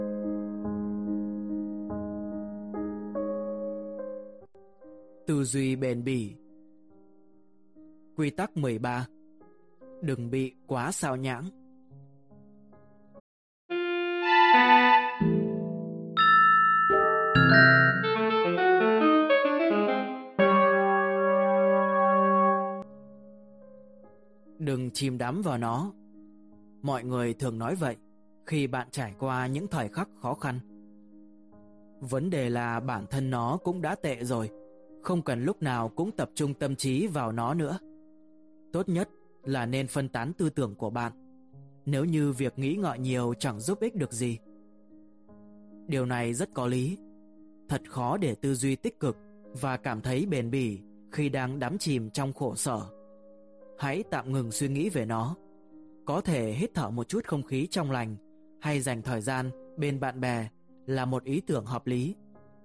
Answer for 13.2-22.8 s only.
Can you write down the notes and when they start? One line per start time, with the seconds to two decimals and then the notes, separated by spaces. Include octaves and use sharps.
13.71 F4
14.22 A5 B5
14.54 B3
15.20 E3 G3 A3
16.17 E6 A6 F7
16.90 G4 A4 D#5
17.35 C3 E3 C4 F6 G#6 F7
17.49 F#3 E5 F#6 G6 A#6
18.04 A4
18.15 A3
18.30 A4
18.44 F3
18.57 F#4
18.80 A3
19.01 D#4
19.30 C#5
19.45 D4
19.59 E4
19.71 G#3
19.88 C4
20.39 G3 C#5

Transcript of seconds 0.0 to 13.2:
Tư duy bền bỉ. Quy tắc 13 Đừng bị quá sao nhãng.